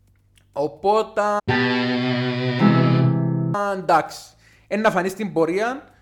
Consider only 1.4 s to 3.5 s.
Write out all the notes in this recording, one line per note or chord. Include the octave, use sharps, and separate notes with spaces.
B2 G4 G5 A5
C3 E3 G#3